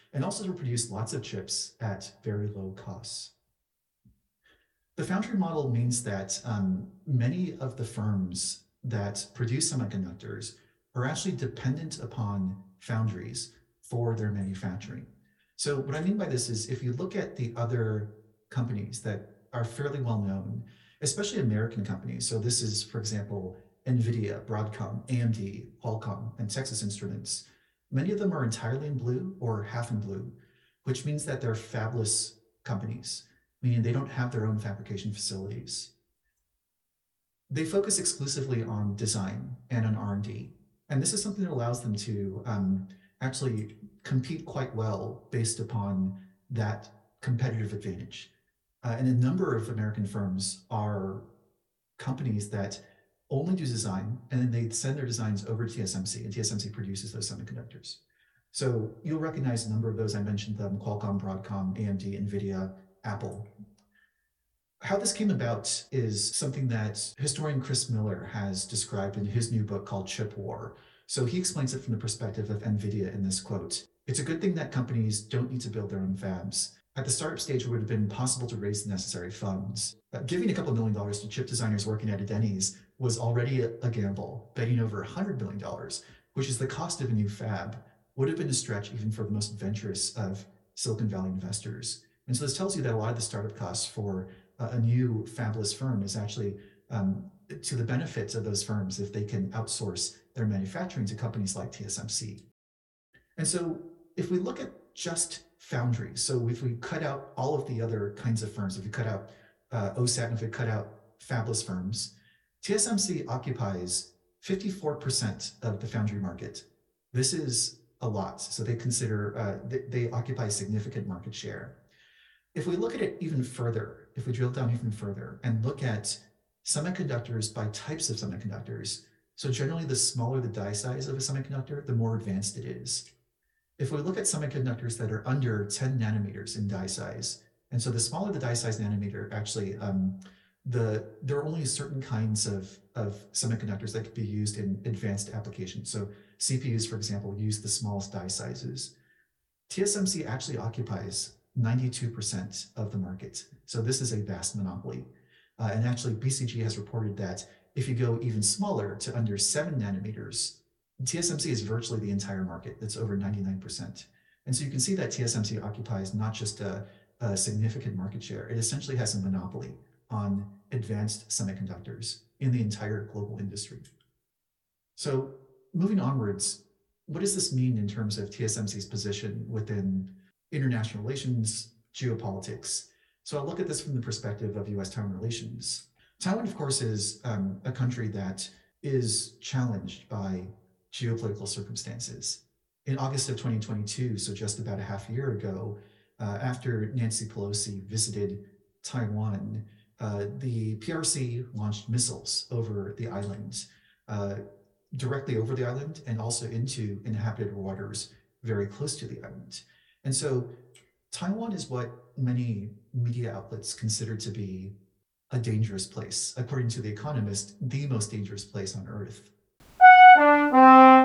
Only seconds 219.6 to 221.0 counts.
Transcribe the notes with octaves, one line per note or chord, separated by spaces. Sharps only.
F#5
D4
C4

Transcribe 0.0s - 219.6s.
and also to produce lots of chips at very low costs. The foundry model means that um, many of the firms that produce semiconductors are actually dependent upon foundries for their manufacturing. So what I mean by this is if you look at the other companies that are fairly well known, especially American companies. So this is, for example, NVIDIA, Broadcom, AMD, Qualcomm, and Texas Instruments. Many of them are entirely in blue or half in blue, which means that they're fabless companies, meaning they don't have their own fabrication facilities. They focus exclusively on design and on R&D. And this is something that allows them to um, actually compete quite well based upon that competitive advantage. Uh, and a number of American firms are companies that only do design and then they send their designs over to TSMC and TSMC produces those semiconductors. So you'll recognize a number of those. I mentioned them, Qualcomm, Broadcom, AMD, NVIDIA, Apple. How this came about is something that historian Chris Miller has described in his new book called Chip War. So he explains it from the perspective of NVIDIA in this quote. It's a good thing that companies don't need to build their own fabs. At the startup stage, it would have been possible to raise the necessary funds. Uh, giving a couple million dollars to chip designers working at a Denny's was already a, a gamble. Betting over $100 million, which is the cost of a new fab, would have been a stretch even for the most adventurous of Silicon Valley investors. And so this tells you that a lot of the startup costs for uh, a new fabless firm is actually um, to the benefits of those firms if they can outsource their manufacturing to companies like TSMC. And so if we look at just foundries, so if we cut out all of the other kinds of firms, if we cut out uh, OSAT, and if we cut out fabless firms, TSMC occupies 54% of the foundry market. This is a lot. So they consider, uh, they occupy significant market share. If we look at it even further, if we drill down even further and look at semiconductors by types of semiconductors, so generally the smaller the die size of a semiconductor, the more advanced it is. If we look at semiconductors that are under 10 nanometers in die size, and so the smaller the die size nanometer, actually, um, the there are only certain kinds of, of semiconductors that could be used in advanced applications. So CPUs, for example, use the smallest die sizes. TSMC actually occupies 92% of the market. So this is a vast monopoly. Uh, and actually, BCG has reported that if you go even smaller to under seven nanometers, TSMC is virtually the entire market. That's over 99%. And so you can see that TSMC occupies not just a, a significant market share, it essentially has a monopoly on advanced semiconductors in the entire global industry. So moving onwards, what does this mean in terms of TSMC's position within international relations, geopolitics? So I'll look at this from the perspective of US Taiwan relations. Taiwan, of course, is um, a country that is challenged by geopolitical circumstances. In August of 2022, so just about a half year ago, uh, after Nancy Pelosi visited Taiwan, uh, the PRC launched missiles over the island, uh, directly over the island, and also into inhabited waters very close to the island. And so Taiwan is what many media outlets consider to be a dangerous place. According to The Economist, the most dangerous place on earth.